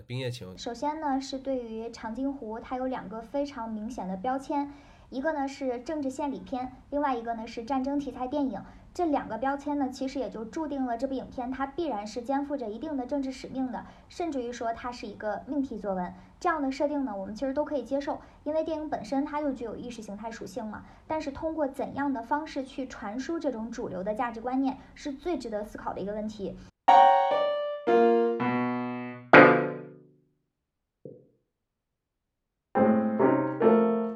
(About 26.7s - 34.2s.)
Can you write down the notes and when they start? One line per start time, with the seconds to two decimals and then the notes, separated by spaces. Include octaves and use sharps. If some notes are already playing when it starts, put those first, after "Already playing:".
26.88 C#5 F#5 G5 A#5
27.31 D5
27.87 A#3 F4
28.40 B2
29.33 B2 D3 F3
32.75 A2 G#3 C4
33.19 C3 C#4 D#4
33.60 F3 A3 A#4